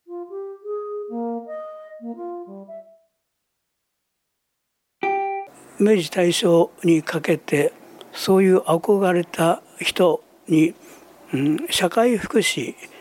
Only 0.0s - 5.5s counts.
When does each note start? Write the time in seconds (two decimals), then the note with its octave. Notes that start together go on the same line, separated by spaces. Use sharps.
0.07 F4
0.29 G4
0.63 G#4
1.09 A#3
1.46 D#5
2.00 A#3
2.15 F4
2.46 G3
2.67 E5
5.03 G4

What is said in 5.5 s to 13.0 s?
明治大正にかけてそういう憧れた人に、うん、社会福祉